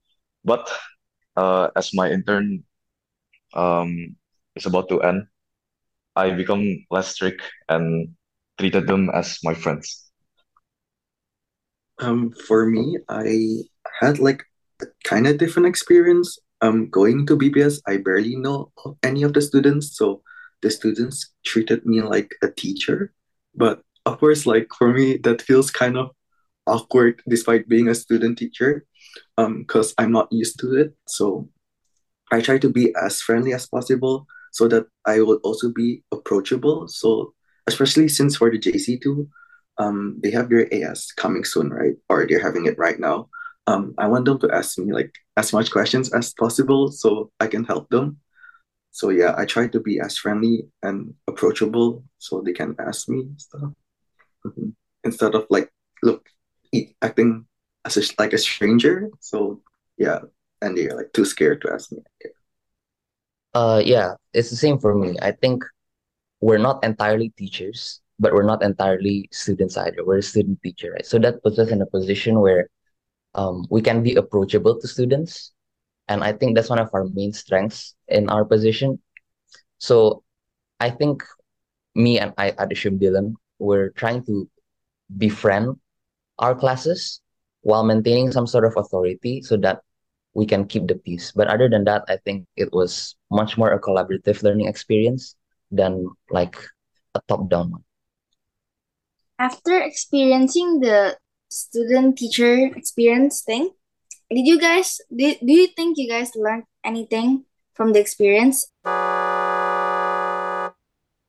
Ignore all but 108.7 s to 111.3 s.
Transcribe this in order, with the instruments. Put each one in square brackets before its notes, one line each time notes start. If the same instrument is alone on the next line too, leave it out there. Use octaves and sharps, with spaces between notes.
[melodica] F#3 G#4 B4 D5